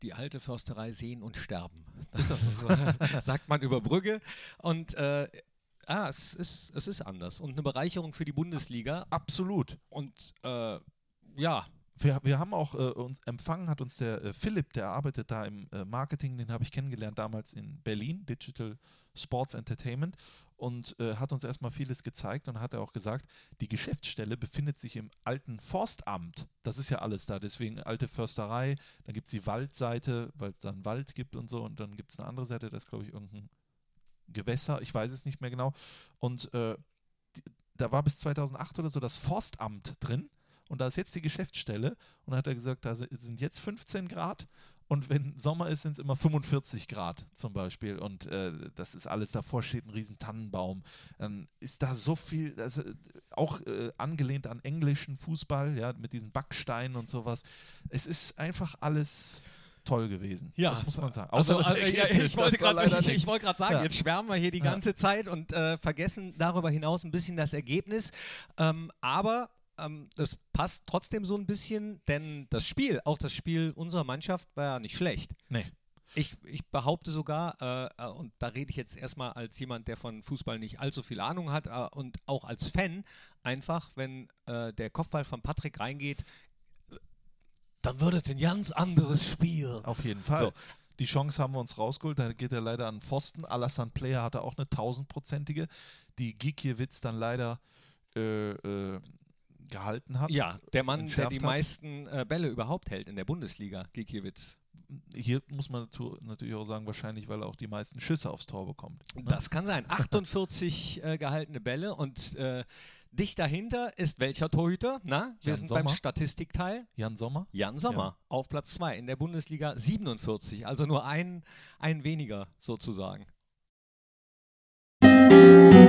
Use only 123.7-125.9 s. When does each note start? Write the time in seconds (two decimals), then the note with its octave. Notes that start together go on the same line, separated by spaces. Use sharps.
125.02 C4 D#5
125.30 F3 C#4 G4
125.71 F#3 B3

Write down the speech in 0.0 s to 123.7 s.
Die alte Försterei sehen und sterben. Das sagt man über Brügge. Und äh, ah, es, ist, es ist anders. Und eine Bereicherung für die Bundesliga. Absolut. Und äh, ja, Wir, wir haben auch äh, uns empfangen, hat uns der äh, Philipp, der arbeitet da im äh, Marketing, den habe ich kennengelernt damals in Berlin, Digital Sports Entertainment, und äh, hat uns erstmal vieles gezeigt und hat er auch gesagt, die Geschäftsstelle befindet sich im alten Forstamt. Das ist ja alles da, deswegen alte Försterei, dann gibt es die Waldseite, weil es da einen Wald gibt und so, und dann gibt es eine andere Seite, das ist, glaube ich, irgendein Gewässer, ich weiß es nicht mehr genau. Und äh, die, da war bis 2008 oder so das Forstamt drin und da ist jetzt die Geschäftsstelle und da hat er gesagt, da si- sind jetzt 15 Grad und wenn Sommer ist, sind es immer 45 Grad zum Beispiel und äh, das ist alles, davor steht ein riesen Tannenbaum. Dann ist da so viel, also, auch äh, angelehnt an englischen Fußball, ja, mit diesen Backsteinen und sowas. Es ist einfach alles toll gewesen. das muss man sagen. Also, das also, ja, Ergebnis, ich wollte gerade ich, ich gerade sagen, Ja. jetzt schwärmen wir hier die Ja. ganze Zeit und äh, vergessen darüber hinaus ein bisschen das Ergebnis. Ähm, aber ähm, das passt trotzdem so ein bisschen, denn das Spiel, auch das Spiel unserer Mannschaft war ja nicht schlecht. Nee. Ich, ich behaupte sogar, äh, äh, und da rede ich jetzt erstmal als jemand, der von Fußball nicht allzu viel Ahnung hat äh, und auch als Fan, einfach, wenn äh, der Kopfball von Patrick reingeht, äh, dann wird es ein ganz anderes Spiel. Auf jeden Fall. So. Die Chance haben wir uns rausgeholt. Da geht er leider an Pfosten. Alassane Player hatte auch eine tausendprozentige, die Gikiewicz dann leider äh, gehalten hat. Ja, der Mann, der die hat. meisten äh, Bälle überhaupt hält in der Bundesliga, Gikiewicz. Hier muss man natürlich auch sagen, wahrscheinlich, weil er auch die meisten Schüsse aufs Tor bekommt. ne? Das kann sein. 48 äh, gehaltene Bälle und äh, dicht dahinter ist welcher Torhüter? Na, wir Jan sind beim Sommer. Statistikteil. Jan Sommer? Jan Sommer auf Platz 2 in der Bundesliga 47, also nur ein, ein weniger sozusagen.